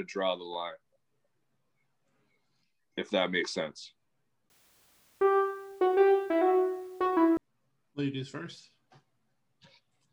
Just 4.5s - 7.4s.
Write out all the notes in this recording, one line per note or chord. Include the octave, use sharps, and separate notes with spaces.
G4
F#4
G4
E4
F#4
F#4
E4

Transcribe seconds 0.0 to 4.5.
draw the line? if that makes sense.